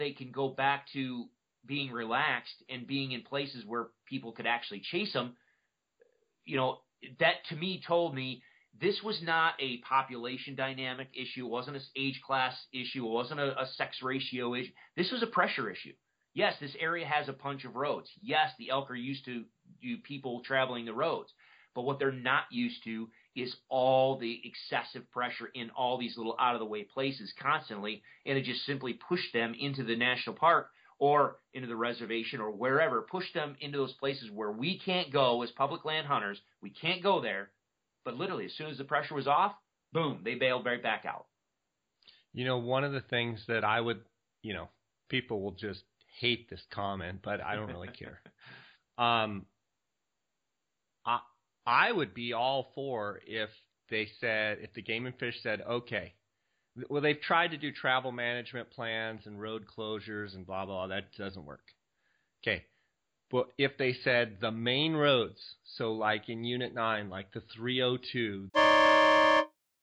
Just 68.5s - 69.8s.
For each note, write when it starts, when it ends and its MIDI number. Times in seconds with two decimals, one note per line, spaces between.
68.56 69.39 63
68.56 69.39 73
68.56 69.39 74
68.56 69.39 84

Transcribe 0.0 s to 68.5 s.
they can go back to being relaxed and being in places where people could actually chase them you know that to me told me this was not a population dynamic issue. It wasn't an age class issue. It wasn't a, a sex ratio issue. This was a pressure issue. Yes this area has a bunch of roads. Yes the elk are used to you people traveling the roads. But what they're not used to is all the excessive pressure in all these little out of the way places constantly, and it just simply pushed them into the national park or into the reservation or wherever, push them into those places where we can't go as public land hunters. We can't go there. But literally, as soon as the pressure was off, boom, they bailed right back out. You know, one of the things that I would, you know, people will just hate this comment, but I don't really care. Um, I, I would be all for if they said, if the game and fish said, okay, well, they've tried to do travel management plans and road closures and blah, blah, blah. That doesn't work. Okay. But if they said the main roads, so like in Unit 9, like the 302,